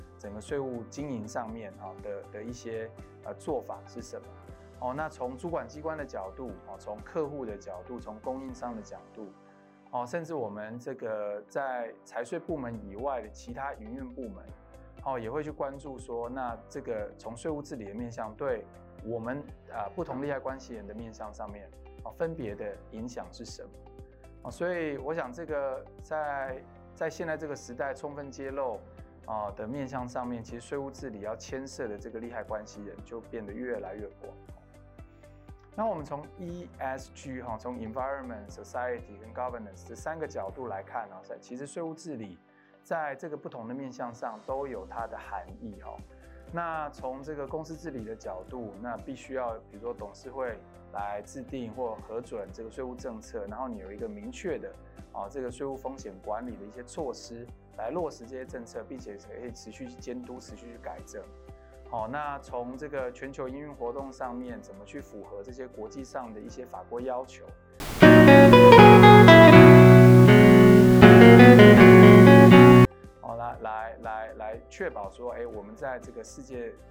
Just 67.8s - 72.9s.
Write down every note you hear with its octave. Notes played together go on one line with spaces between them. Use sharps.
A#2 F#3 D#4
C#4
B4
A#4
A#2 F#3 G#4
G#4
E4
D#4
B2 F#3 E4
B2 F#3 G#3
A#2 F#3 G#3
A#3
B3
G#3
A#2 F#3
G#3
C#4
B2 F#3 C#4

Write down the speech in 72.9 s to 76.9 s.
哦，来来来来确保说，哎，我们在这个世界